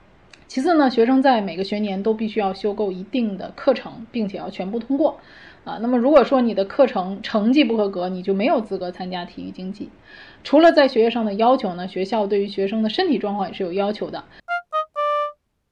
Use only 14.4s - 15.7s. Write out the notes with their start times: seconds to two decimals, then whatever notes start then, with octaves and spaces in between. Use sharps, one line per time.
14.50 F5
14.74 D#5
14.97 D5